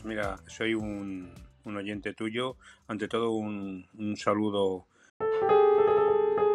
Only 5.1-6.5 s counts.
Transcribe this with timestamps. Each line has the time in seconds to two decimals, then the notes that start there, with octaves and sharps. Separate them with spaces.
5.20 A4
5.42 G4
5.49 G#4
5.78 A4
5.87 G#4
5.97 A4
6.08 A4
6.38 G#4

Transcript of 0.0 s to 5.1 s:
Mira, soy un, oyente tuyo. Ante todo, un, saludo